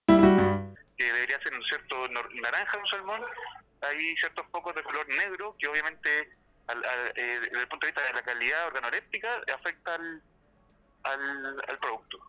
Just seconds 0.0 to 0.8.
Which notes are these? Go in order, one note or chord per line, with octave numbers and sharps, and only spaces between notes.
G3 E4
E4
G3 F#4
G2